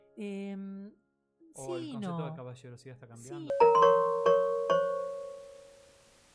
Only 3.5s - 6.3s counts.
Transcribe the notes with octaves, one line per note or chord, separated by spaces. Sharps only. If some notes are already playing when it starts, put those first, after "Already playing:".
Already playing: C#5
A#4 A#5
C6
A#4 C#5 C#6
A#4 C#5 C#6
C5 C#5 C#6